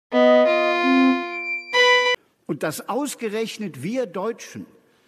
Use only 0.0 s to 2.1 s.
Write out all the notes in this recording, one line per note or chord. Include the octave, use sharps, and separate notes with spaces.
B3 D#5
F4
C4
D7
B4 B5